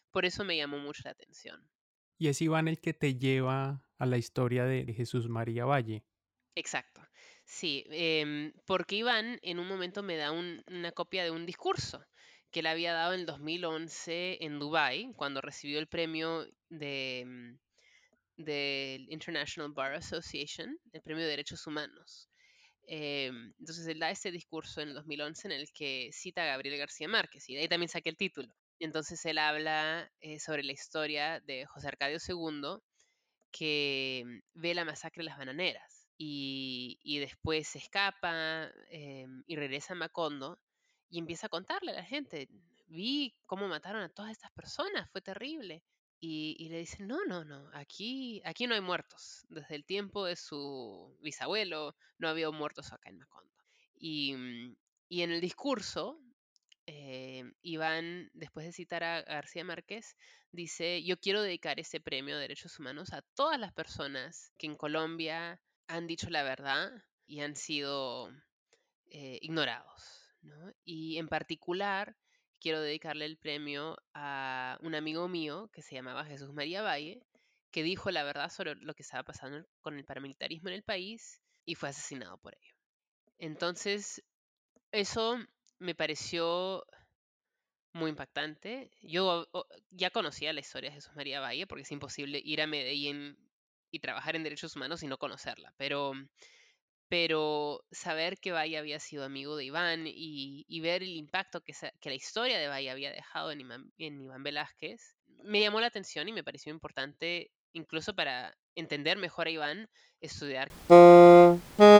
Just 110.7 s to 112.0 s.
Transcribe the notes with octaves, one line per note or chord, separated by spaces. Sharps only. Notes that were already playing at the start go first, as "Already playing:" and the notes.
F3
G#3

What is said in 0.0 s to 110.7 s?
por eso me llamó mucho la atención. Y es Iván el que te lleva a la historia de de Jesús María Valle. Exacto. Sí, em, porque Iván en un momento me da un- una copia de un discurso que él había dado en el 2011 en Dubái, cuando recibió el premio de, mm, del International Bar Association, el premio de Derechos Humanos. Em, entonces él da este discurso en el 2011 en el que cita a Gabriel García Márquez y de ahí también saqué el título. Entonces él habla eh, sobre la historia de José Arcadio II que ve la masacre de las bananeras y, después se escapa em, y regresa a Macondo y empieza a contarle a la gente, vi cómo mataron a todas estas personas, fue terrible. Y, le dicen, no, no, no, aquí, aquí no hay muertos. Desde el tiempo de su bisabuelo no había muertos acá en Macondo. Y, mm, y en el discurso, eh, Iván, después de citar a García Márquez, dice, yo quiero dedicar este premio de derechos humanos a todas las personas que en Colombia han dicho la verdad y han sido eh, ignorados. Y en particular quiero dedicarle el premio a un amigo mío que se llamaba Jesús María Valle, que dijo la verdad sobre lo que estaba pasando con el paramilitarismo en el país y fue asesinado por ello. Entonces, eso me pareció muy impactante. Yo ya conocía la historia de Jesús María Valle porque es imposible ir a Medellín y trabajar en derechos humanos y no conocerla, pero pero saber que Valle había sido amigo de Iván y, ver el impacto que, la historia de Valle había dejado en Iván, Velázquez, me llamó la atención y me pareció importante, incluso para entender mejor a Iván, estudiar